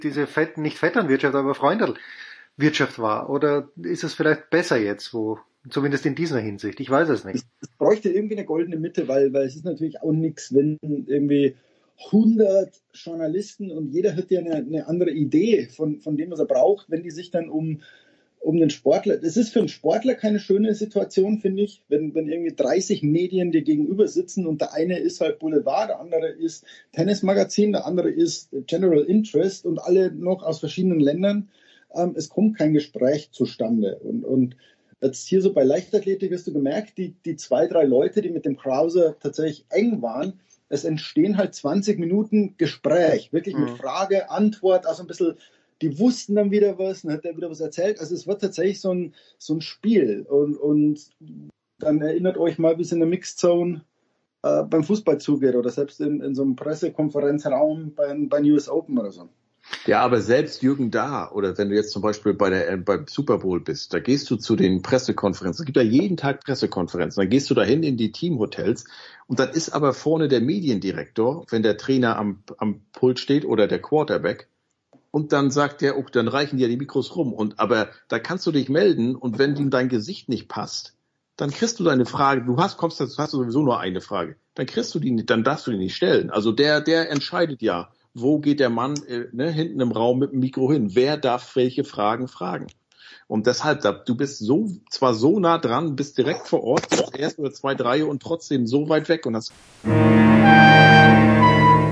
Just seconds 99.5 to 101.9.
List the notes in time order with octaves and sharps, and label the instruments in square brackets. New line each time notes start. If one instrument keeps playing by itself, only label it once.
[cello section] D2 A2 D#3
[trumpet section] G5
B5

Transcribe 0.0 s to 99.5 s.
diese Fett, nicht Vetternwirtschaft, aber Freundelwirtschaft war? Oder ist es vielleicht besser jetzt, wo, zumindest in dieser Hinsicht? Ich weiß es nicht. es bräuchte irgendwie eine goldene Mitte, weil, weil es ist natürlich auch nichts, wenn irgendwie 100 Journalisten und jeder hat ja eine, eine andere Idee von, von dem, was er braucht, wenn die sich dann um, um den Sportler, das ist für einen Sportler keine schöne Situation, finde ich, wenn, wenn irgendwie 30 Medien dir gegenüber sitzen und der eine ist halt Boulevard, der andere ist Tennismagazin, der andere ist General Interest und alle noch aus verschiedenen Ländern. Ähm, es kommt kein Gespräch zustande und, und Jetzt hier so bei Leichtathletik hast du gemerkt, die, die zwei, drei Leute, die mit dem Krause tatsächlich eng waren, es entstehen halt 20 Minuten Gespräch, wirklich mit Mhm. Frage, Antwort, also ein bisschen, die wussten dann wieder was, dann hat er wieder was erzählt. Also es wird tatsächlich so ein, so ein Spiel und, und dann erinnert euch mal, wie es in der Mixed Zone äh, beim Fußball zugeht oder selbst in, in so einem Pressekonferenzraum bei, beim US Open oder so. Ja, aber selbst Jürgen da, oder wenn du jetzt zum Beispiel bei der, äh, beim Super Bowl bist, da gehst du zu den Pressekonferenzen. Es gibt ja jeden Tag Pressekonferenzen. Dann gehst du dahin in die Teamhotels und dann ist aber vorne der Mediendirektor, wenn der Trainer am, am Pult steht oder der Quarterback. Und dann sagt der, oh, dann reichen dir die Mikros rum. Und aber da kannst du dich melden und wenn ihm dein Gesicht nicht passt, dann kriegst du deine Frage, du hast, kommst, du hast sowieso nur eine Frage. Dann kriegst du die dann darfst du die nicht stellen. Also der, der entscheidet ja, wo geht der Mann äh, ne, hinten im Raum mit dem Mikro hin? Wer darf welche Fragen fragen? Und deshalb, da, du bist so, zwar so nah dran, bist direkt vor Ort, bist erste oder zweite Reihe und trotzdem so weit weg und hast